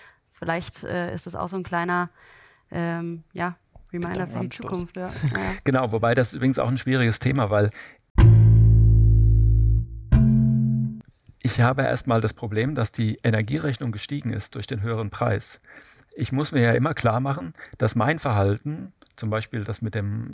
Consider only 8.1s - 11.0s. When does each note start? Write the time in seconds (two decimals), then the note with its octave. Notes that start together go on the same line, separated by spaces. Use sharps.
8.18 A1 F4
10.12 C3 A3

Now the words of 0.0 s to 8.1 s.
vielleicht äh, ist das auch so ein kleiner, ähm, ja, Reminder für die Zukunft. Ja. Genau, wobei das übrigens auch ein schwieriges Thema, weil